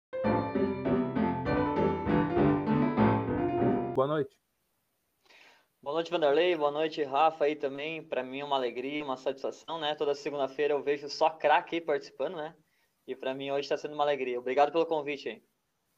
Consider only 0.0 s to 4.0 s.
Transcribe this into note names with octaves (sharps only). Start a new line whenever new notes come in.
C5
A1 G2 F3 A3 D5
F2 C3 G3
E2 C3 E3 G3 E5
F2 C3 F3 A3
G1 F2 D3 D5
B4
A4
F2 E3 G3 A4
G1 G2 E3
F4
G1 G2 D3 G4
E2 D3 A3
E4
A1 A2 F3 A3 G4
G1 F2 C3
F4
F4
E1 E2 C3 G3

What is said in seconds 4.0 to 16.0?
Boa noite. Boa noite, Vanderlei. Boa noite, Rafa aí também. Para mim é uma alegria, uma satisfação, né? Toda segunda-feira eu vejo só craque aí participando, né? E para mim hoje está sendo uma alegria. Obrigado pelo convite aí.